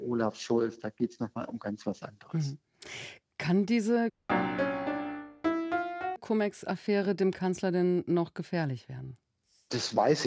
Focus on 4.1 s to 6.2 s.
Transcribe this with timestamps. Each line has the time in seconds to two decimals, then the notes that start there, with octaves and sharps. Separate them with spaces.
4.30 C2 A#2 F#3 D4
4.59 C#4
4.87 D4
5.44 E4
5.72 F4
6.01 F#4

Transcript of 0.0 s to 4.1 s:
Olaf Scholz. Da geht es nochmal um ganz was anderes. Mhm. Kann diese